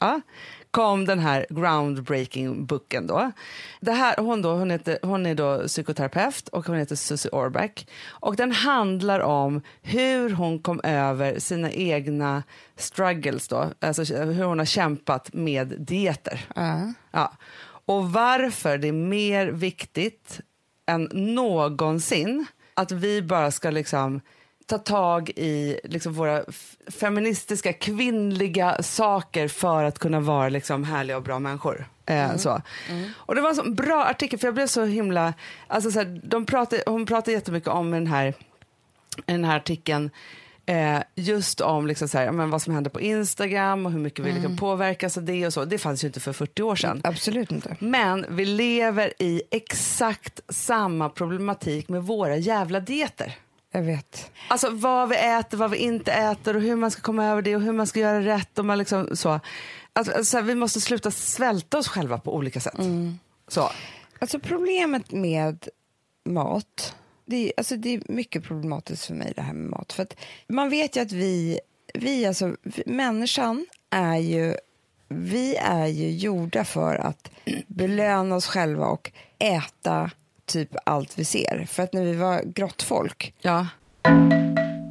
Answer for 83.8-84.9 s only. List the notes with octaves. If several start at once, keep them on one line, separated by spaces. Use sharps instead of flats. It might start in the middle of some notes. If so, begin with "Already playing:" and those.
E3 A#3 C#4 E5
E5
E5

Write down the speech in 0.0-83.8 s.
Ja. Kom den här groundbreaking boken då. Det här, hon, då, hon, heter, hon är då psykoterapeut och hon heter Susie Orback. Och den handlar om hur hon kom över sina egna struggles då. Alltså hur hon har kämpat med dieter. Ja. Ja. Och varför det är mer viktigt än någonsin att vi bara ska liksom ta tag i liksom våra feministiska, kvinnliga saker för att kunna vara liksom härliga och bra människor. Eh, så. Och det var en sån bra artikel, för jag blev så himla... Alltså så här, de pratade, hon pratade jättemycket om den här, den här artikeln Eh, just om liksom så här, men vad som händer på Instagram och hur mycket vi liksom påverkas av det och så. Det fanns ju inte för 40 år sedan. Absolut inte. Men vi lever i exakt samma problematik med våra jävla dieter. Jag vet. Alltså vad vi äter, vad vi inte äter och hur man ska komma över det och hur man ska göra rätt. Och man liksom, så. Alltså, alltså, vi måste sluta svälta oss själva på olika sätt. Så. Alltså problemet med mat, det är, alltså det är mycket problematiskt för mig det här med mat. För att man vet ju att vi, vi alltså, människan är ju, vi är ju gjorda för att belöna oss själva och äta typ allt vi ser. För att när vi var grottfolk, Ja.